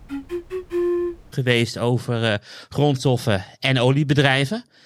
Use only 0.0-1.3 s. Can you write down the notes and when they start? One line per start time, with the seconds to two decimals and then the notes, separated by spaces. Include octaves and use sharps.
0.10 C#4
0.30 F4
0.51 F#4
0.71 F4